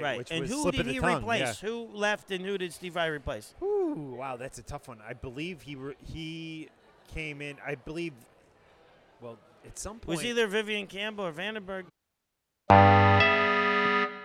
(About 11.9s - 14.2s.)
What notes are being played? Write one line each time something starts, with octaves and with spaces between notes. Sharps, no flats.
G2 G3 B3 G#4
E5